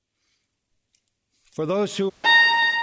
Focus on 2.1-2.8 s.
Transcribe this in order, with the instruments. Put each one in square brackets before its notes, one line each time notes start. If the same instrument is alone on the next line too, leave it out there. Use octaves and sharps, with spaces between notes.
[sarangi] A#5